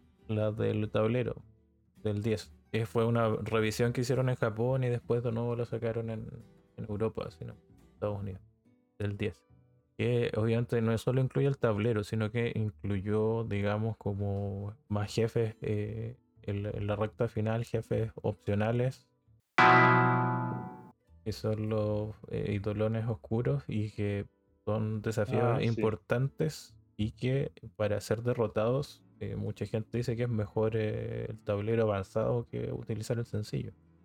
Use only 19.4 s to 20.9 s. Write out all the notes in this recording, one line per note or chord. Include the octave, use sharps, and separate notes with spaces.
B2 F3 F#3 E4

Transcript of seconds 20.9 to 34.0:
que son los eh, idolones oscuros y que son desafíos ah, importantes y que para ser derrotados, eh, mucha gente dice que es mejor el tablero avanzado que utilizar el sencillo